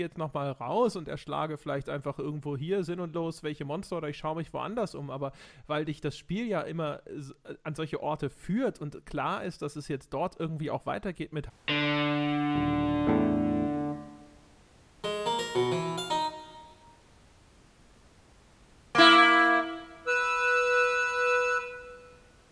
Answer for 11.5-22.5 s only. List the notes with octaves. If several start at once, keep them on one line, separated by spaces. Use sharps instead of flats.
D3
D#1
E2 A2
G#3
A#3
A#4
B2
E3
F5
D#4
A#3 E4
B4 E6